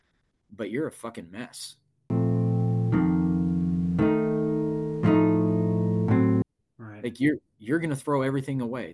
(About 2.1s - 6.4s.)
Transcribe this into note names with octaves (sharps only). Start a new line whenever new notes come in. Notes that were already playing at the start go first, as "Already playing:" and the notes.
Already playing: A#2 F3 A3 C4
F2 D#3 A#3
D#3 A3 D#4
A2 F3 A3 D#4
A2 F#3 C4